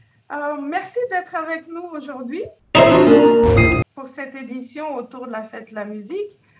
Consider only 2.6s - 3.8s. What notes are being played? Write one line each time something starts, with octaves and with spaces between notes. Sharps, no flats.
C4 D#4 E4 C5 D#6
D4 F4 F#4
A#3 C#4 D4 D5
A#5
G#1 D#2 G#2
A#1 D#6 C7 D#7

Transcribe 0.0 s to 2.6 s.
Euh, merci d'être avec nous aujourd'hui